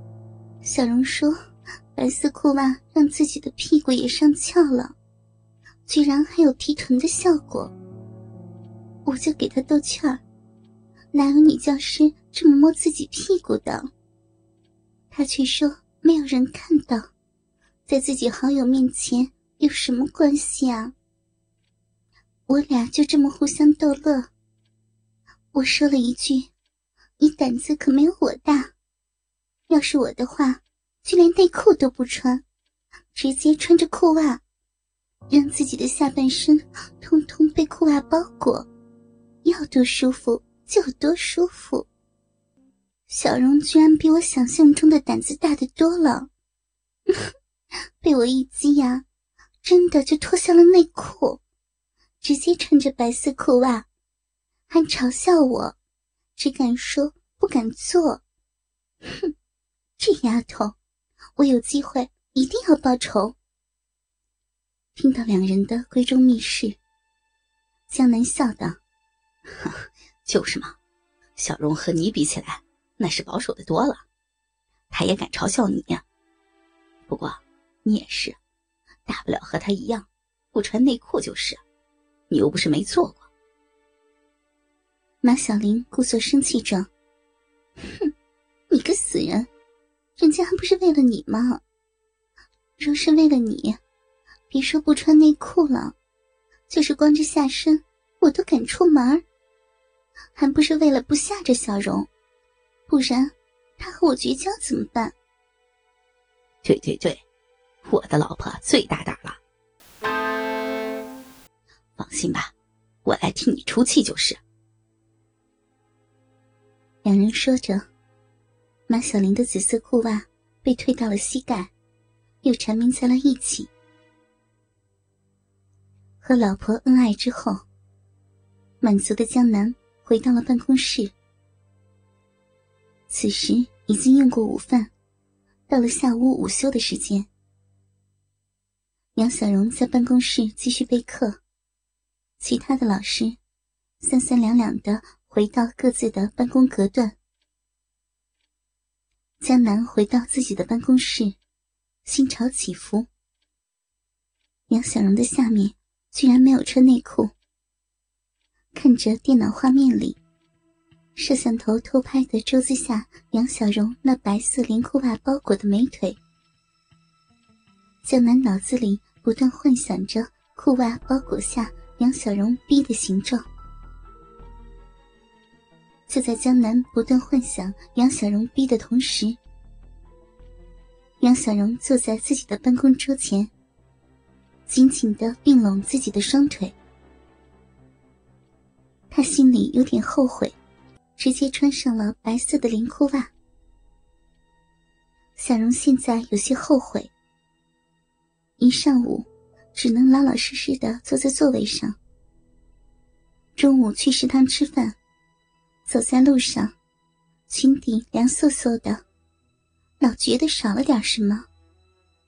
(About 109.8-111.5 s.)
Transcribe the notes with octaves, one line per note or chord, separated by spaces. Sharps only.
A3 C4 A5 C6 D#6 G6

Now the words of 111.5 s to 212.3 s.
放心吧。我来替你出气就是。两人说着，马小玲的紫色裤袜被推到了膝盖，又缠绵在了一起。和老婆恩爱之后，满足的江南回到了办公室。此时已经用过午饭，到了下午午休的时间。杨小荣在办公室继续备课。其他的老师三三两两的回到各自的办公隔断。江南回到自己的办公室，心潮起伏。杨小荣的下面居然没有穿内裤。看着电脑画面里摄像头偷拍的桌子下杨小荣那白色连裤袜包裹的美腿，江南脑子里不断幻想着裤袜包裹下。杨小荣逼的形状，就在江南不断幻想杨小荣逼的同时，杨小荣坐在自己的办公桌前，紧紧的并拢自己的双腿。他心里有点后悔，直接穿上了白色的连裤袜。小荣现在有些后悔，一上午。只能老老实实的坐在座位上。中午去食堂吃饭，走在路上，裙底凉飕飕的，老觉得少了点什么。